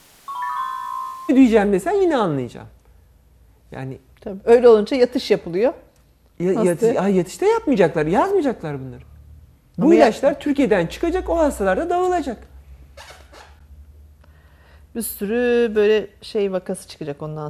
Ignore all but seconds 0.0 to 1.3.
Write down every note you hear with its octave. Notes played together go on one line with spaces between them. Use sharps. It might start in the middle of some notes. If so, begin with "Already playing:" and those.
C#6
B5
A6
D#6
C6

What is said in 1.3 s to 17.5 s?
ödeyeceğim desen yine anlayacağım. Yani Tabii. Öyle olunca yatış yapılıyor. ya, Hasta- yatış, ay yatışta yapmayacaklar, yazmayacaklar bunları. Bu Ama ya- ilaçlar Türkiye'den çıkacak, o hastalarda dağılacak. Bir sürü böyle şey vakası çıkacak ondan